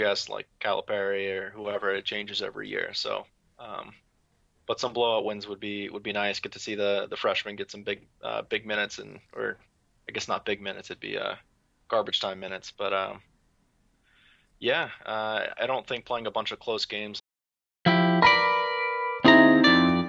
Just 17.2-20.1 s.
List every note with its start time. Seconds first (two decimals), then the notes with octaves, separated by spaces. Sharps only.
17.86 F3 E4 G4
18.22 A#4 B4 D5 B5
19.25 D#2 C4 D#4 E4 G#4 A#5
19.64 F2 D5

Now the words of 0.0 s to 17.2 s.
ask like Calipari or whoever, it changes every year. So, um, but some blowout wins would be would be nice. Get to see the the freshmen get some big uh, big minutes and or I guess not big minutes. It'd be uh, garbage time minutes. But um, yeah, uh, I don't think playing a bunch of close games